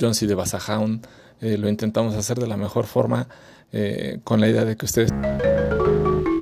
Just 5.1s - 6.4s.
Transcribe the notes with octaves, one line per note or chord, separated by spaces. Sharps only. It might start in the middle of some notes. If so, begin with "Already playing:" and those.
Already playing: C#2 C#3 G#3
D#5
B4
D#2 D#3 G#3 C#5
B4
A4
F#4
D#2 D#3 G#3 G#4
F#4
E4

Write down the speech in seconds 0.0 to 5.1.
Jonsi de Basajaun. Eh, lo intentamos hacer de la mejor forma con la idea de que ustedes